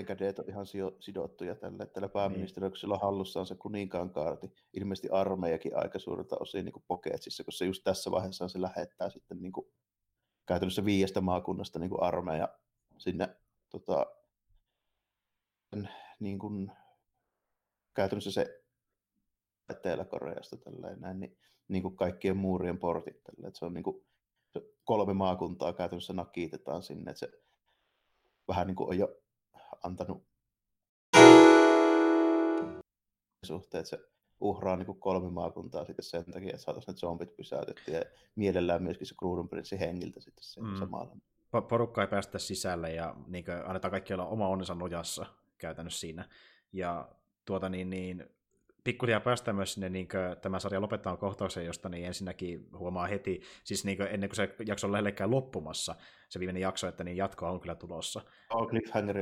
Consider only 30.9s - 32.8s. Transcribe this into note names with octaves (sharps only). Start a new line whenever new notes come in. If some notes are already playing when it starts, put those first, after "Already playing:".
D4 E4 F#4 G#4 A#4 B4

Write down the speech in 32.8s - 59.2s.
suhteen, että se uhraa niin kuin kolme maakuntaa sitten sen takia, että saataisiin ne zombit pysäytettyä ja mielellään myöskin se kruununprinssi hengiltä sitten sen mm. samalla. Porukka ei päästä sisälle ja niin kuin, annetaan kaikki olla oma onnensa nojassa käytännössä siinä. Ja tuota niin, niin pikkuhiljaa päästään myös sinne, niin kuin, tämä sarja lopettaa kohtauksen, josta niin ensinnäkin huomaa heti, siis niin kuin, ennen kuin se jakso on lähellekään loppumassa, se viimeinen jakso, että niin jatkoa on kyllä tulossa. Oh, Cliffhanger